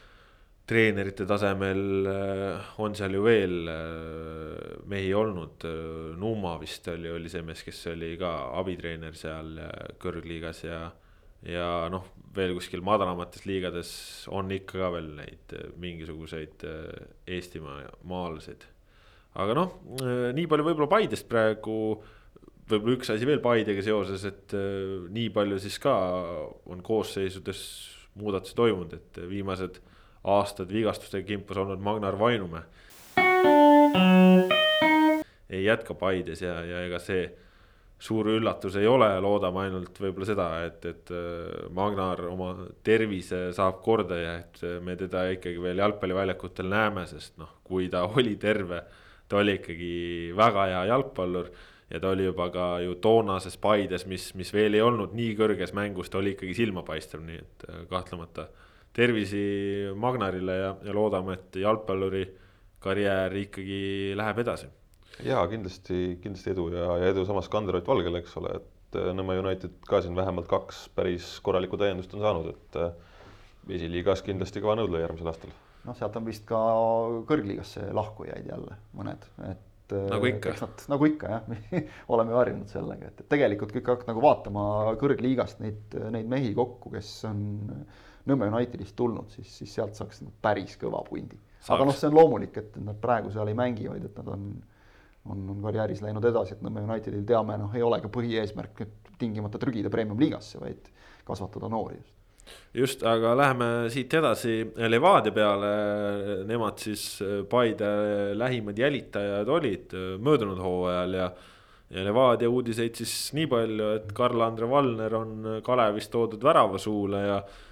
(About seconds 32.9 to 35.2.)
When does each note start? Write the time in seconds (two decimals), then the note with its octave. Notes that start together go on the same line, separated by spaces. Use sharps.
33.17 F#4
33.44 D4
33.95 F#3
34.51 D#5
34.82 D#4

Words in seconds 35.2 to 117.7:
Ei jätka Paides ja, ja ega see suur üllatus ei ole, loodame ainult võib-olla seda, et, et äh, Magnar oma tervise saab korda ja et me teda ikkagi veel jalgpalliväljakutel näeme, sest noh, kui ta oli terve, ta oli ikkagi väga hea jalgpallur ja ta oli juba ka ju toonases Paides, mis, mis veel ei olnud nii kõrges mängus, ta oli ikkagi silmapaistev, nii et äh, kahtlemata tervisi Magnarile ja, ja loodame, et jalgpalluri karjäär ikkagi läheb edasi. ja kindlasti, kindlasti edu ja, ja edu samas Kanderot Valgele, eks ole, et äh, Nõmme United ka siin vähemalt kaks päris korralikku täiendust on saanud, et äh, esiliigas kindlasti kõva nõudleja järgmisel aastal. noh, sealt on vist ka kõrgliigasse lahkujaid jälle mõned, et äh, nagu ikka. nagu ikka jah oleme ju harjunud sellega, et, et tegelikult kõik hakkavad nagu vaatama kõrgliigast neid, neid mehi kokku, kes on Nõmme Unitedist tulnud, siis, siis sealt saaks nagu päris kõva pundi aga noh, see on loomulik, et nad praegu seal ei mängi, vaid et nad on, on, on karjääris läinud edasi, et Nõmme Unitedil teame, noh, ei ole ka põhieesmärk, et tingimata trügida premium-liigasse, vaid kasvatada noori just just, aga läheme siit edasi Levadia peale. Nemad siis Paide lähimad jälitajad olid möödunud hooajal ja. ja Levadia uudiseid siis nii palju, et Karl-Andre Valner on Kalevis toodud väravasuule ja.